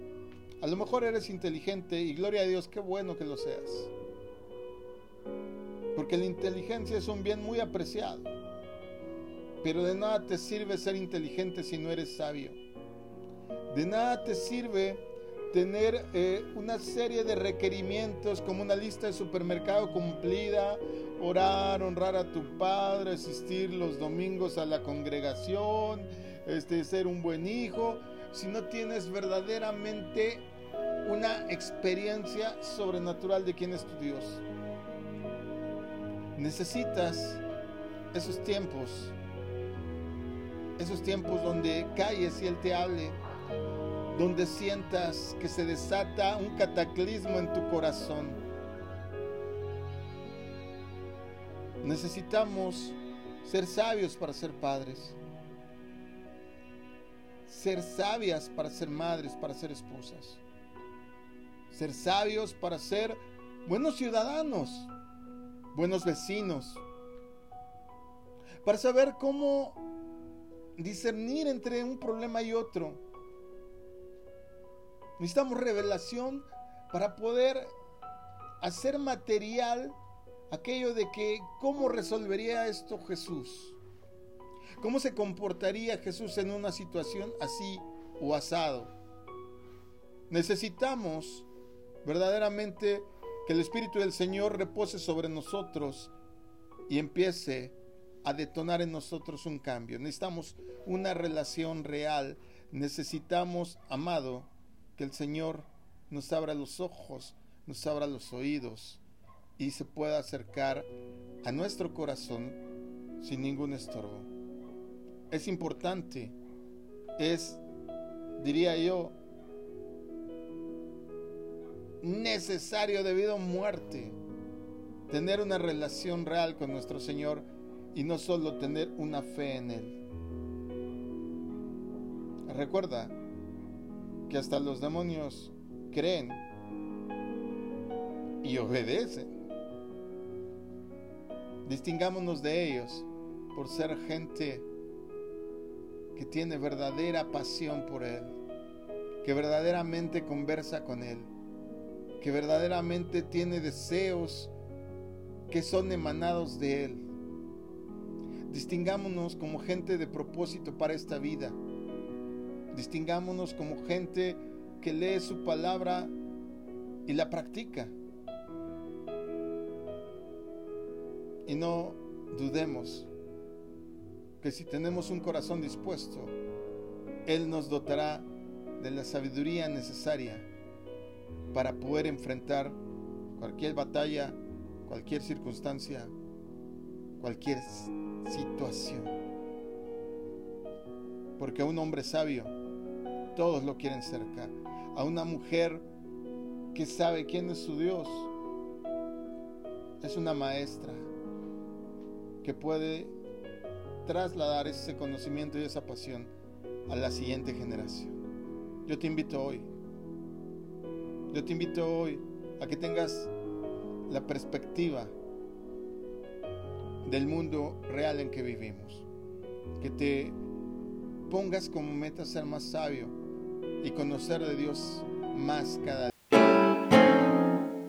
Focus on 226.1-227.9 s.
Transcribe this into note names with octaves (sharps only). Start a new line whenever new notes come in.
G3 A3 C#4 E4 A4
F3 A3 C4 C#4 D#4